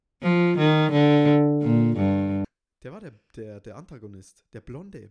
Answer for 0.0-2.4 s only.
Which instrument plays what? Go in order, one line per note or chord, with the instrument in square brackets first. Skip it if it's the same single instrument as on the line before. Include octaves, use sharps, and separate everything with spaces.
[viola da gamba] F3
D#3
D3
A#2
G2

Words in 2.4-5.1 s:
Der war der, der, der Antagonist, der Blonde.